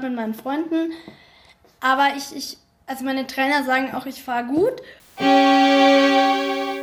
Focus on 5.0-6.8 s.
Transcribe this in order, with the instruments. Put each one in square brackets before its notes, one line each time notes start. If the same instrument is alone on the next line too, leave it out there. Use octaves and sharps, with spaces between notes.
[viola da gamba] C#4 [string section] G4 C#5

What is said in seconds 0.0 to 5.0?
mit meinen Freunden, aber ich, ich, also meine Trainer sagen auch, ich fahre gut